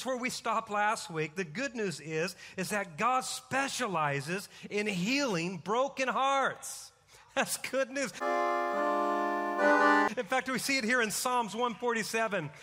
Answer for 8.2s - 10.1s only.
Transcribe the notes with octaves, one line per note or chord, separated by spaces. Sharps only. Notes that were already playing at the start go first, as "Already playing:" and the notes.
Already playing: C4 F4 G#4 D5
G#3 D4 F4
G#3 D4 G4 B4
D4 D5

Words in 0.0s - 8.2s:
where we stopped last week. The good news is, is that God specializes in healing broken hearts. That's good news.